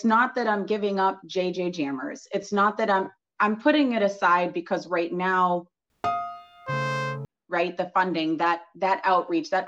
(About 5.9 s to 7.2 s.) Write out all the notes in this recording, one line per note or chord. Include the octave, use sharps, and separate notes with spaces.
F5 D#6
C#3 A3 C5